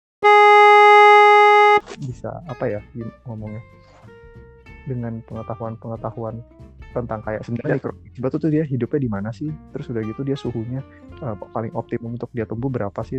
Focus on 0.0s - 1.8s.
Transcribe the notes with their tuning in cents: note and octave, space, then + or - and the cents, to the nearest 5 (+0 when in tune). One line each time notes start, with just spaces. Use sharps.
G#4 +0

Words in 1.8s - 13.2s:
bisa apa ya ngomongnya? Dengan pengetahuan-pengetahuan tentang kayak sebenarnya mikroba tuh dia hidupnya di mana sih? Terus udah gitu dia suhunya uh, paling optimum untuk dia tumbuh berapa sih?